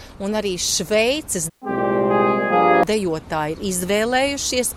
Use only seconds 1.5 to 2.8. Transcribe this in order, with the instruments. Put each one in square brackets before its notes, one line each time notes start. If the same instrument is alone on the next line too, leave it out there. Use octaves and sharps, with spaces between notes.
[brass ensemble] C2 A#2 G#3 C4 G4
G#4
G2 F3 A#3 G#4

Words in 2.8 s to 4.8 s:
dejotāji ir izvēlējušies